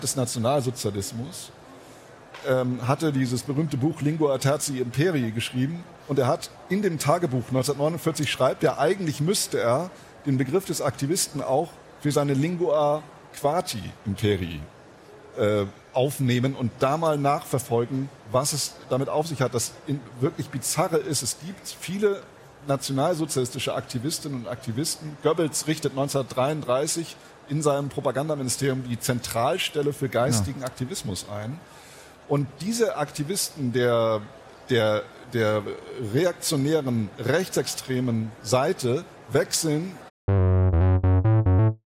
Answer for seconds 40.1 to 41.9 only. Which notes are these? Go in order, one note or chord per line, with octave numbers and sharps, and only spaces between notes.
G2
F#2
E2
F#2
F#2
A2
F#2
A2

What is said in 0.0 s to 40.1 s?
des Nationalsozialismus, ähm, hatte dieses berühmte Buch Lingua Terzi Imperii geschrieben und er hat in dem Tagebuch 1949 schreibt, ja eigentlich müsste er den Begriff des Aktivisten auch für seine Lingua Quati Imperii äh, aufnehmen und da mal nachverfolgen, was es damit auf sich hat. Das wirklich bizarre ist, es gibt viele nationalsozialistische Aktivistinnen und Aktivisten. Goebbels richtet 1933 in seinem Propagandaministerium die Zentralstelle für geistigen ja. Aktivismus ein. Und diese Aktivisten der, der, der reaktionären, rechtsextremen Seite wechseln,